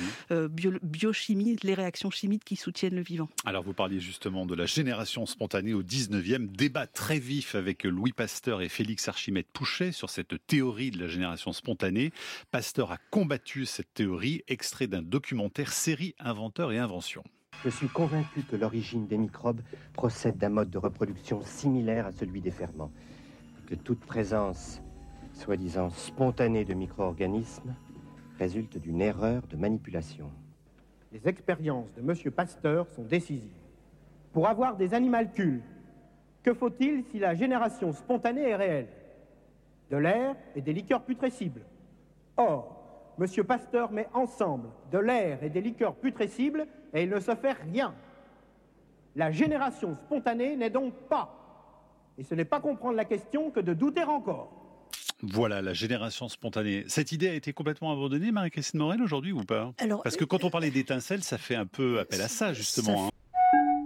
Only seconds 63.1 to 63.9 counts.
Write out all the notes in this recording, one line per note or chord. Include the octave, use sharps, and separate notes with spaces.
F#5
D4
F#5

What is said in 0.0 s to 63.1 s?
euh, bio, biochimie, les réactions chimiques qui soutiennent le vivant. Alors vous parliez justement de la génération spontanée au 19e, débat très vif avec Louis Pasteur et Félix Archimède Pouchet sur cette théorie de la génération spontanée. Pasteur a combattu cette théorie, extrait d'un documentaire série Inventeurs et Inventions. Je suis convaincu que l'origine des microbes procède d'un mode de reproduction similaire à celui des ferments, que toute présence soi-disant spontanée de micro-organismes résulte d'une erreur de manipulation. Les expériences de M. Pasteur sont décisives. Pour avoir des animalcules, que faut-il si la génération spontanée est réelle? De l'air et des liqueurs putrescibles. Or, M. Pasteur met ensemble de l'air et des liqueurs putrescibles et il ne se fait rien. La génération spontanée n'est donc pas. Et ce n'est pas comprendre la question que de douter encore. Voilà, la génération spontanée. Cette idée a été complètement abandonnée, Marie-Christine Morel, aujourd'hui ou pas? Alors, Parce que quand on parlait d'étincelles, ça fait un peu appel à ça, justement.